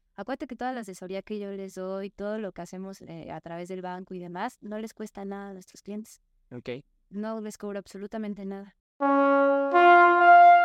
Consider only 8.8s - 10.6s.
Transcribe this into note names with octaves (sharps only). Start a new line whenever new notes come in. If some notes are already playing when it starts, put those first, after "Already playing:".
C#4
F4
F5